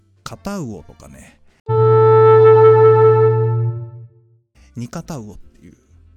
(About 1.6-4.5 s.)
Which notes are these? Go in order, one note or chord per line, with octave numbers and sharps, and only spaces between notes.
A#2 A4